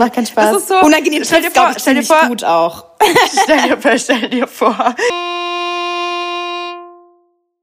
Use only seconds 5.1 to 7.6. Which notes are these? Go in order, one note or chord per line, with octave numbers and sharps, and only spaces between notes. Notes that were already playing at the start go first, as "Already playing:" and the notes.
Already playing: F4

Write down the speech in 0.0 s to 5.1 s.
macht keinen Spaß. Das ist so- Unangenehm stell dir vor- stell dir vor- gut auch. Stell dir, vor, stell dir vor,